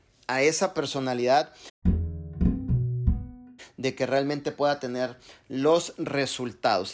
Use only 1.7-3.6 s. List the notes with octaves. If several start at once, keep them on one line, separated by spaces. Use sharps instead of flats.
E2 D3
G2 C4
B2
B3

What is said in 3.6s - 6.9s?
de que realmente pueda tener los resultados.